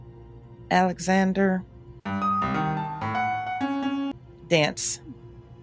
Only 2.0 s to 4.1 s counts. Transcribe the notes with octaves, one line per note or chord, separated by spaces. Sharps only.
G2
D#6
C2
D#3
A5
A2
F#5
F#5
C#4
C#4